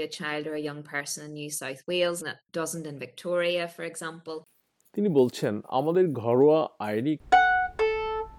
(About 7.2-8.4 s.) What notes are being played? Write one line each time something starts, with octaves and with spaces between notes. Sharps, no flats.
F#5
A4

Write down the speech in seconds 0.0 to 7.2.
a child or a young person in New South Wales, it doesn't in Victoria, for example. তিনি বলছেন আমাদের ঘরোয়া আইনি